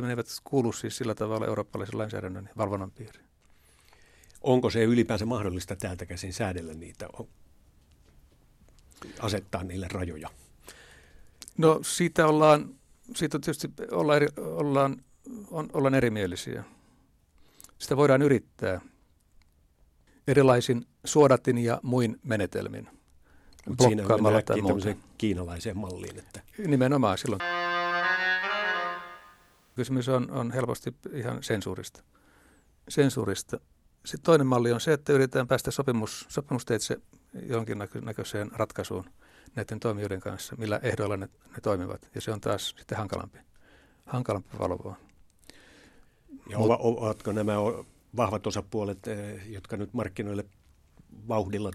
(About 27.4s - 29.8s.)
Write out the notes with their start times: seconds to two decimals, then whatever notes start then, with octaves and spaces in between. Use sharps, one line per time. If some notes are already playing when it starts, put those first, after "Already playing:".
Already playing: F3
27.92 F3
28.02 F#3
28.17 F#3
28.43 G3
28.48 G#3
28.63 F#3
28.73 F3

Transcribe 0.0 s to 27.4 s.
menevät kuulu siis sillä tavalla eurooppalaisen lainsäädännön valvonnan piiriin. Onko se ylipäänsä mahdollista täältä käsin säädellä niitä, asettaa niille rajoja? No siitä ollaan, siitä tietysti olla eri, ollaan, on, ollaan erimielisiä. Sitä voidaan yrittää erilaisin suodatin ja muin menetelmin. Mutta siinä on kiinalaiseen malliin. Että. Nimenomaan, silloin